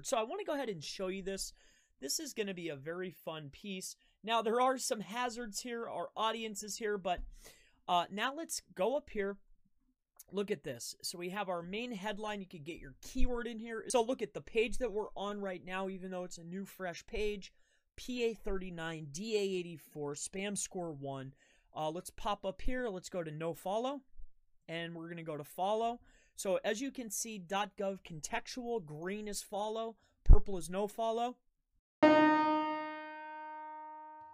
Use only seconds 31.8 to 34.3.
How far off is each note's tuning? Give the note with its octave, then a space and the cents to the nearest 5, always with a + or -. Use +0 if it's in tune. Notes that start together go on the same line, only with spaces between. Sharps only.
D#4 -20